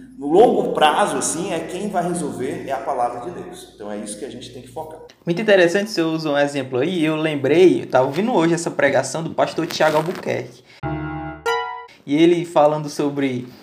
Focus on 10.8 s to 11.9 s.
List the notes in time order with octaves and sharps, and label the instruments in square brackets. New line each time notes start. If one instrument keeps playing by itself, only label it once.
[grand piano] D2 D#3 F4
[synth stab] A#4 B5 [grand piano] F#5 G#5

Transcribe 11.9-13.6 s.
E ele falando sobre